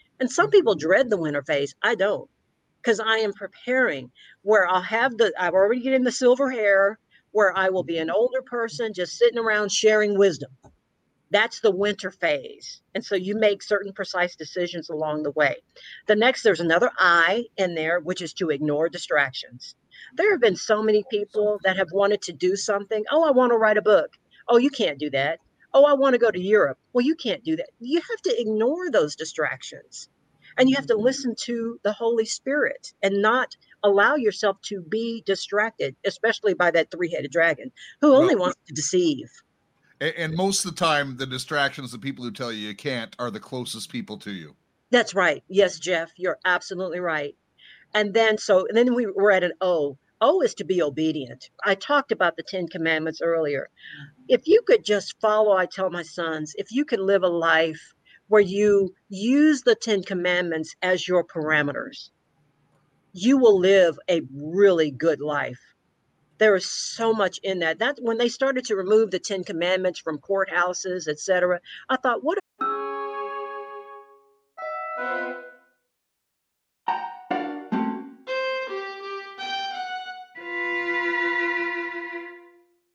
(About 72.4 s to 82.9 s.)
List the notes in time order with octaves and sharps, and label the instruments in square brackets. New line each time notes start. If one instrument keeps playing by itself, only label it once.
[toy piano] C#4 E6 [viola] G#4 C#5
[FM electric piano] D#5 F#5 [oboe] E5
[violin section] B3 C4 F4 [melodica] B4
[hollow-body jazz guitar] F#5 G5 A#5
D4 F#4 A#4 D5 F5 F#5
A3 A#3 C4 C#4 F#4
[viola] C5
G4
G4
G5
F#5
[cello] F4 B4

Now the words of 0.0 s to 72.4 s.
And some people mm-hmm. dread the winter phase. I don't because I am preparing where I'll have the, I've already getting the silver hair, where I will be an older person just sitting around sharing wisdom. That's the winter phase. And so you make certain precise decisions along the way. The next, there's another I in there, which is to ignore distractions. There have been so many people that have wanted to do something. Oh, I want to write a book. Oh, you can't do that. Oh, I want to go to Europe. Well, you can't do that. You have to ignore those distractions and you have to listen to the Holy Spirit and not allow yourself to be distracted, especially by that three headed dragon who only wants to deceive. And most of the time, the distractions, the people who tell you you can't, are the closest people to you. That's right. Yes, Jeff, you're absolutely right. And then, so, and then we were at an O. O is to be obedient. I talked about the Ten Commandments earlier. Mm-hmm. If you could just follow, I tell my sons, if you could live a life where you use the Ten Commandments as your parameters, you will live a really good life. There is so much in that. That when they started to remove the Ten Commandments from courthouses, etc., I thought, what